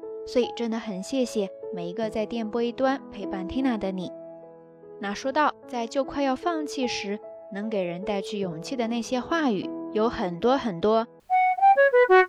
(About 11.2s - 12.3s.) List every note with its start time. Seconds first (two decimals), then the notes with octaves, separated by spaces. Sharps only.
11.30 F#5
11.57 F#5
11.60 G5
11.76 C#5
11.92 B4
12.09 F#4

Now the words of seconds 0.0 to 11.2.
所以真的很谢谢每一个在电波一端陪伴 Tina 的你。那说到在就快要放弃时能给人带去勇气的那些话语有很多很多，